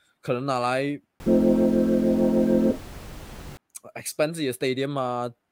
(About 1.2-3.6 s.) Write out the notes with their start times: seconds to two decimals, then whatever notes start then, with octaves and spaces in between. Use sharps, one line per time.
1.26 F3 A3 C4 D#4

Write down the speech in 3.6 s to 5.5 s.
expand 自己的 stadium 啊